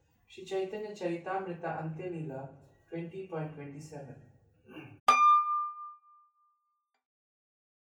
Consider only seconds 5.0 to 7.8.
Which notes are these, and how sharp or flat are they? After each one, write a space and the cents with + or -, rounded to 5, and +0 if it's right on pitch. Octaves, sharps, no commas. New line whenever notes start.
D6 +35